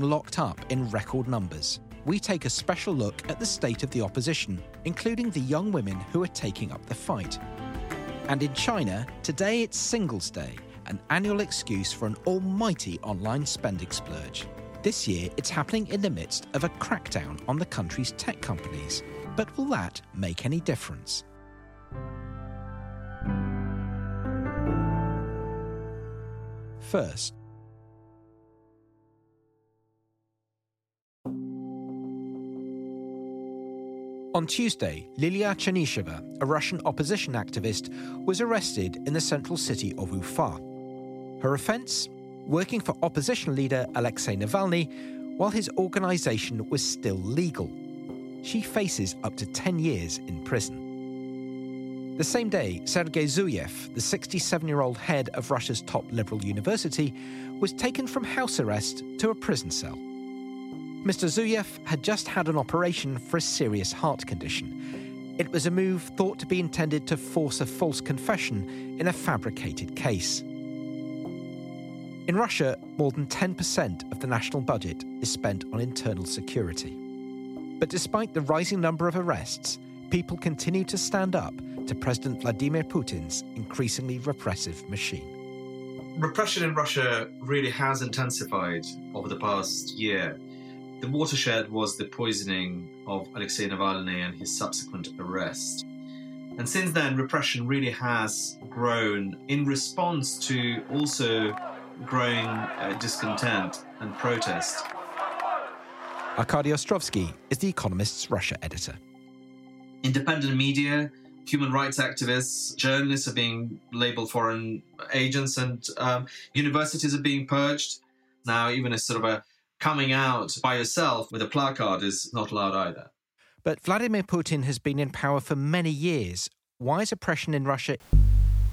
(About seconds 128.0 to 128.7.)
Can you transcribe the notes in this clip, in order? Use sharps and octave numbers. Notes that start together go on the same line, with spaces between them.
G1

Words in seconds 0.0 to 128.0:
locked up in record numbers. We take a special look at the state of the opposition, including the young women who are taking up the fight. And in China, today it's Singles Day, an annual excuse for an almighty online spending splurge. This year, it's happening in the midst of a crackdown on the country's tech companies. But will that make any difference? First, On Tuesday, Lilia Chanysheva, a Russian opposition activist, was arrested in the central city of Ufa. Her offence? Working for opposition leader Alexei Navalny while his organisation was still legal. She faces up to 10 years in prison. The same day, Sergei Zuyev, the 67 year old head of Russia's top liberal university, was taken from house arrest to a prison cell. Mr. Zuyev had just had an operation for a serious heart condition. It was a move thought to be intended to force a false confession in a fabricated case. In Russia, more than 10% of the national budget is spent on internal security. But despite the rising number of arrests, people continue to stand up to President Vladimir Putin's increasingly repressive machine. Repression in Russia really has intensified over the past year. The watershed was the poisoning of Alexei Navalny and his subsequent arrest. And since then, repression really has grown in response to also growing uh, discontent and protest. Arkady Ostrovsky is The Economist's Russia editor. Independent media, human rights activists, journalists are being labeled foreign agents, and um, universities are being purged. Now, even a sort of a coming out by yourself with a placard is not allowed either. But Vladimir Putin has been in power for many years. Why is oppression in Russia